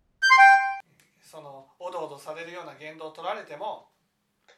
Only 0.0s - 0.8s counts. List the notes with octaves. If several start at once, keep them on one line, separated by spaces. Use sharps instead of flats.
G6
C6
G5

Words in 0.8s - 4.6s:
そのおどおどされるような言動を取られても